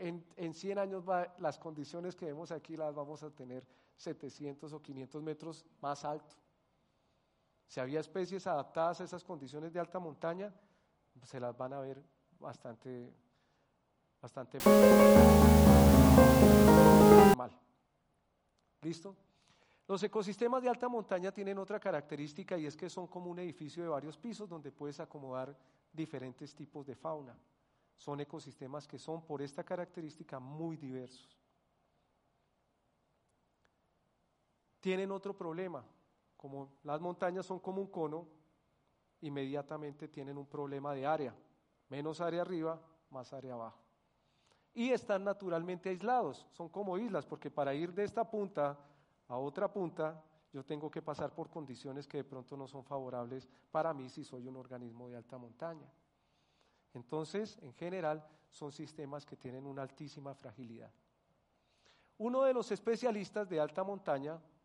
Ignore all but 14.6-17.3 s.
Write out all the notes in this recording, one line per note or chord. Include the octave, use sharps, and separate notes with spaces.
G#3 C#5
C5
G#3
C#5
D#2
D#2
C#2
C3
D#2 C5
G#3 C5
D#3 A#4
C5
A#4
G#3
G#4
G#4
G3 G4